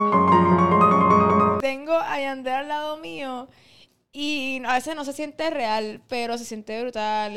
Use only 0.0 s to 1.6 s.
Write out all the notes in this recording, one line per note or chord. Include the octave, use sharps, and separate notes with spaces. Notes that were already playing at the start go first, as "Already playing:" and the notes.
Already playing: G#3 C#6
F#2 C6
C6
F3 A#5
C6
F3
C#6
G#3 C6
D#6
F#2 C#6
C6
G#3 C#6
D#6
G#3 C#6
D#6